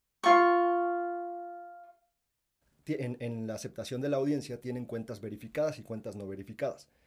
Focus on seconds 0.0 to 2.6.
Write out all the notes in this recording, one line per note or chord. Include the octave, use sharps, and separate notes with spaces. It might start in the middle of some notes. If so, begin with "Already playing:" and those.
F4 C#6